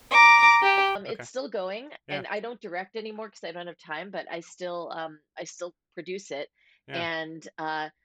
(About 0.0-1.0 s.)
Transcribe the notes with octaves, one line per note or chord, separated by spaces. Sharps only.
A#5 D6
G4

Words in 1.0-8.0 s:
um, okay. It's still going, Yeah. and I don't direct anymore because I don't have time. But I still, um, I still produce it. Yeah. And uh,